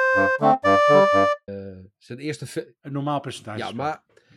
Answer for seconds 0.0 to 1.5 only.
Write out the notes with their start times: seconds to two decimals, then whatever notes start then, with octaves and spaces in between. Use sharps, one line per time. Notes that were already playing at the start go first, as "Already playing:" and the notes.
Already playing: C5
0.15 G2
0.40 D3 A3 C4
0.64 G2 D5
0.89 D3 G3
1.13 G2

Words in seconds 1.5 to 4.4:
zijn eerste film. Een normaal percentage. Ja, maar